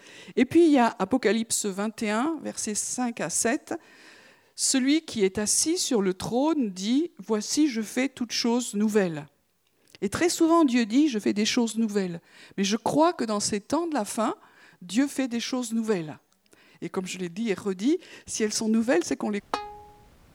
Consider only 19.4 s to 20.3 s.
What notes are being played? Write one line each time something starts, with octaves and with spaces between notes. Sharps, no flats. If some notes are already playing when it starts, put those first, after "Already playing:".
G#4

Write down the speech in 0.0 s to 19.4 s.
Et puis il y a Apocalypse 21, versets 5 à 7. Celui qui est assis sur le trône dit, Voici, je fais toutes choses nouvelles. Et très souvent, Dieu dit, je fais des choses nouvelles. Mais je crois que dans ces temps de la fin, Dieu fait des choses nouvelles. Et comme je l'ai dit et redit, si elles sont nouvelles, c'est qu'on ne les